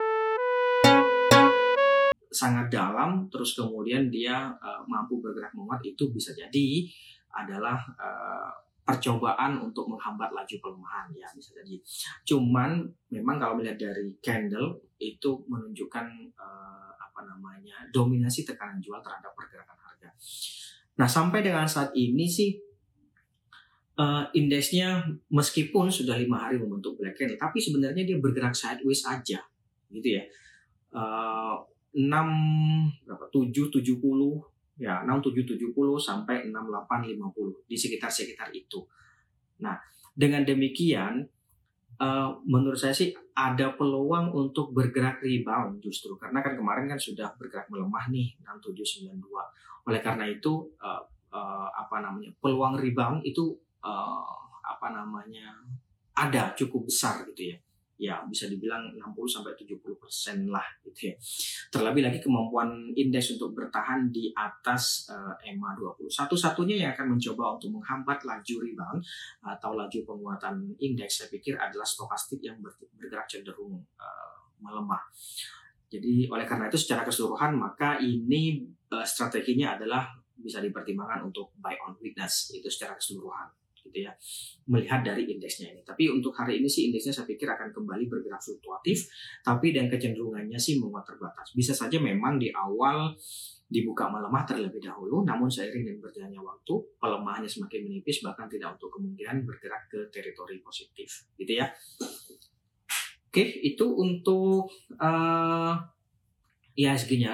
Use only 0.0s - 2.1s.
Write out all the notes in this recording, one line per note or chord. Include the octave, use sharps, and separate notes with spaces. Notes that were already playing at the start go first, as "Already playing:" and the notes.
Already playing: A4
B4
C#4
C#4 B4
C#5